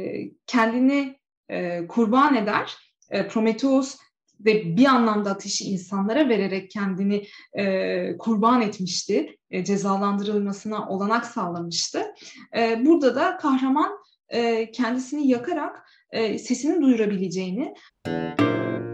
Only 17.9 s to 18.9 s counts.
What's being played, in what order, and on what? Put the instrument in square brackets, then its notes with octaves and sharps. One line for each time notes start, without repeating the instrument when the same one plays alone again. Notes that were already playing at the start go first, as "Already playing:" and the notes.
[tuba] E2 [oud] D3
[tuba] F#1 [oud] A#2 [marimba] D4 [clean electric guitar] E4 C5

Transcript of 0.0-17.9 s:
kendini e, kurban eder. E, Prometheus ve bir anlamda ateşi insanlara vererek kendini e, kurban etmişti, e, cezalandırılmasına olanak sağlamıştı. E, burada da kahraman e, kendisini yakarak e, sesini duyurabileceğini